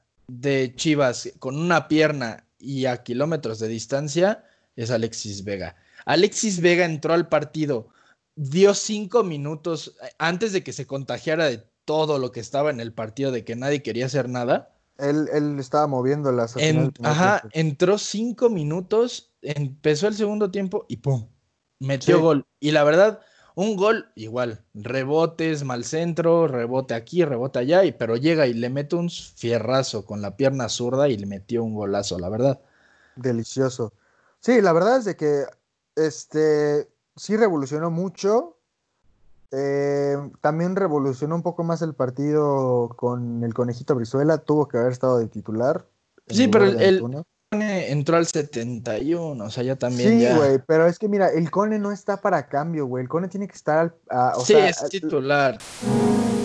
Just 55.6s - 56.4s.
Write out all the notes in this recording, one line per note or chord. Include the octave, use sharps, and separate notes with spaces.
G#1 C3 G#3 A#3 B3